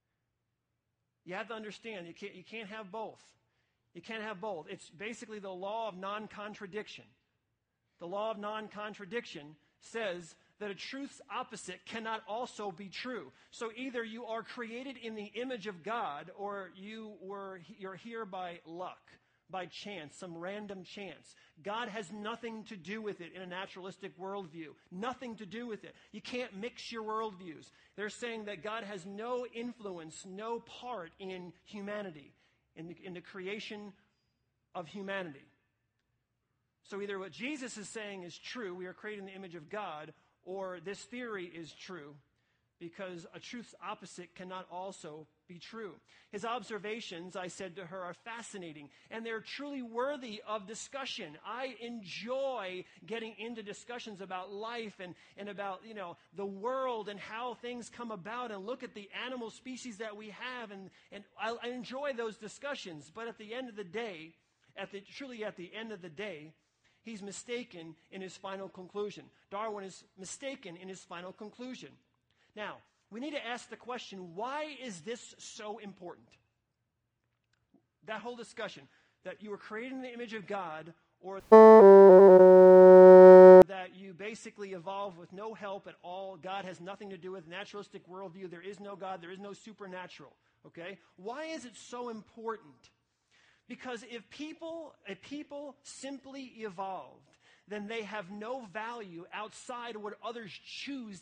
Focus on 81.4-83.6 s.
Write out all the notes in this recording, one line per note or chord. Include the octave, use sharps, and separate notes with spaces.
A3
G3
F#3
G3
F#3
F#3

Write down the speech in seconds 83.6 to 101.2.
that you basically evolve with no help at all. God has nothing to do with naturalistic worldview. There is no God. There is no supernatural. Okay? Why is it so important? Because if people, if people simply evolved, then they have no value outside of what others choose